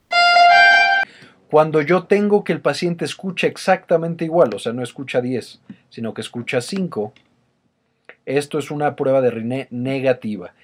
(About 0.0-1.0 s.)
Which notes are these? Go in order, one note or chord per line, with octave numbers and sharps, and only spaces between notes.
F5
G5